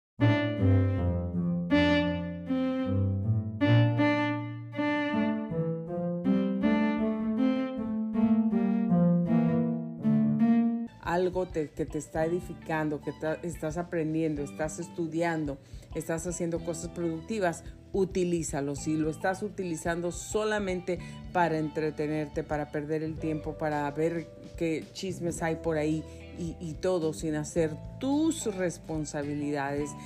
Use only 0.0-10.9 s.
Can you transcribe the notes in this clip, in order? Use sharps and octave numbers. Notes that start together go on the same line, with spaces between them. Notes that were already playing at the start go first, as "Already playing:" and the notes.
A2 D4
G2 C4
F2
F2
F2 D4
C4
G2
A2
A#2 D4
D4
D4
A3
E3
F3
G3 C4
A3 D4
A3
C4
A3
A3 A#3
G3 A#3
F3
E3 A#3
D3 A3
A#3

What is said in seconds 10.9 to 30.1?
algo que te está edificando, que estás aprendiendo, estás estudiando, estás haciendo cosas productivas, utilízalo. Si lo estás utilizando solamente para entretenerte, para perder el tiempo, para ver qué chismes hay por ahí y, todo sin hacer tus responsabilidades,